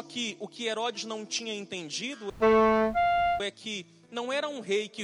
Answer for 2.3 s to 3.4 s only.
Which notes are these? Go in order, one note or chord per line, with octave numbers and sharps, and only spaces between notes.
A3
F5